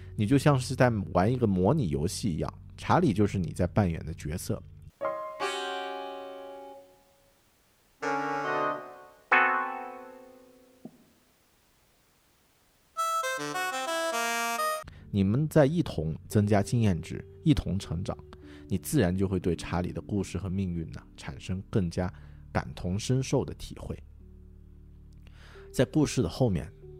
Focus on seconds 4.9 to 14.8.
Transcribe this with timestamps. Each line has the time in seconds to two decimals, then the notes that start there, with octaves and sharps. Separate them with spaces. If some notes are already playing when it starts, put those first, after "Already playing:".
5.01 C#5 D#5 C6
5.40 C#4 F#4 G4
8.02 D3 C#4 A#4
8.45 B2 A3 C4 D4 F#4 D#5
9.31 B3 C4 F#4 A4 G#5
12.98 E5
13.23 C5
13.39 D3
13.54 F#4
13.72 C4
13.87 E4
14.13 A#3
14.58 D#5